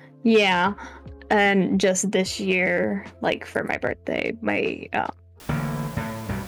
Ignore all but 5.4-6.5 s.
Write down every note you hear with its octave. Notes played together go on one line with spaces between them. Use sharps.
A1 D3 A#3
A2
B1 G2 G3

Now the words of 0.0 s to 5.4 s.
yeah, and just this year, like for my birthday, my uh,